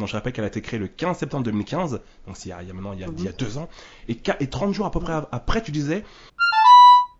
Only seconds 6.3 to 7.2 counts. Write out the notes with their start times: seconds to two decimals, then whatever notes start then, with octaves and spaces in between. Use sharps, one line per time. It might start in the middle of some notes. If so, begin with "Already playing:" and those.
6.41 F6
6.52 A5
6.64 B5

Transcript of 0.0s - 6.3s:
Donc je rappelle qu'elle a été créée le 15 septembre 2015. Donc il y a, il y a maintenant, il y a, il y a, deux ans. Et, et 30 jours à peu près après, tu disais,